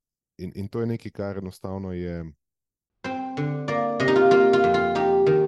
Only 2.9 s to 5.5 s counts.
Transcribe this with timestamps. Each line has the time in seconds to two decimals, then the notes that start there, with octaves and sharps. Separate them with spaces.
3.04 C4 C5
3.37 D3
3.68 A#3 D5
4.00 C3 D#5
4.08 D#4
4.16 F4
4.31 A#3 F4
4.53 F4
4.64 F2
4.74 F4
4.95 D#4 G4
5.26 D#3